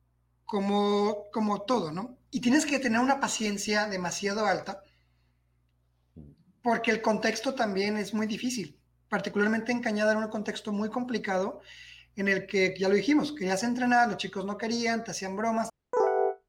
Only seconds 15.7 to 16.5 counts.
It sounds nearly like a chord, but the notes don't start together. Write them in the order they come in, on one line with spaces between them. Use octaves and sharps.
B4 A4 G4 E5 F#5